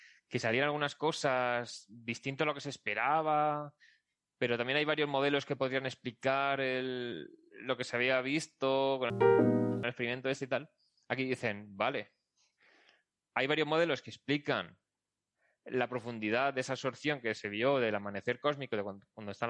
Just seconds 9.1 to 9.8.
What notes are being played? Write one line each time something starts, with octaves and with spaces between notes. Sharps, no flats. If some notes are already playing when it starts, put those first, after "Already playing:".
Already playing: A#2 G3
G4 A#4
A#2 G3 B3 D#4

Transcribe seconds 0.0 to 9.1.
que salían algunas cosas distinto a lo que se esperaba, pero también hay varios modelos que podrían explicar el- lo que se había visto con